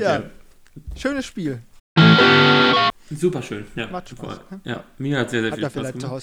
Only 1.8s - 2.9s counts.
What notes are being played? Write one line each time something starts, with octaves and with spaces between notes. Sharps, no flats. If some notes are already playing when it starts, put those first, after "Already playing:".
D3 E3 A3 C#4
B3 G4 B4
A3 F5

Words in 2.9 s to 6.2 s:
Super schön. Ja. Macht Spaß. Ja, mir hat sehr, sehr hat viel Spaß gemacht.